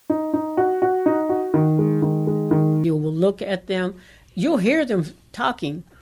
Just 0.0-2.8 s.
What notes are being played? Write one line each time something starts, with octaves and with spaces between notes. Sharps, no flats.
D#4
D#4
F#4
F#4
D#4
F#4
D#3
G#3
D#3
G#3
D#3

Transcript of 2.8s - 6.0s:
You will look at them, you'll hear them talking,